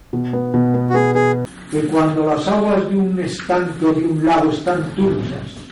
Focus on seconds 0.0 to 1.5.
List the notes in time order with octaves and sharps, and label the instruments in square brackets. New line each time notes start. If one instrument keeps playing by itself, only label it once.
[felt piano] B2
B3
B2
B3
[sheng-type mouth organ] F#4
[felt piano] B3 [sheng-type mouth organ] G#4
[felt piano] B3 [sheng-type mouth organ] G#4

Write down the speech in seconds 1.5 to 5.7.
que cuando las aguas de un estanque o de un lago están turbias,